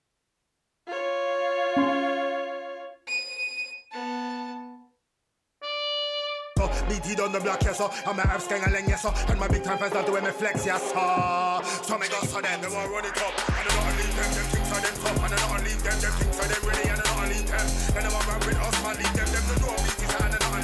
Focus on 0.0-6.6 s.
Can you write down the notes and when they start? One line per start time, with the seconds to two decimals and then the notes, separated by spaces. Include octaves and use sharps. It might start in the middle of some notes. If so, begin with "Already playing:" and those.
0.87 F4 C#5
1.77 C#4 C6
3.07 D#7
3.92 B3 A5
5.63 D5